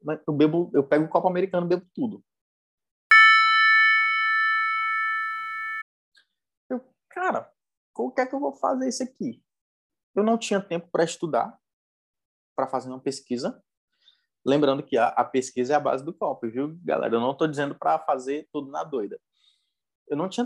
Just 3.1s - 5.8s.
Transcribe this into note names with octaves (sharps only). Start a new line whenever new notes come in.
E6 A6 C#7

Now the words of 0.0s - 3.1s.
mas eu bebo, eu pego o copo americano, bebo tudo.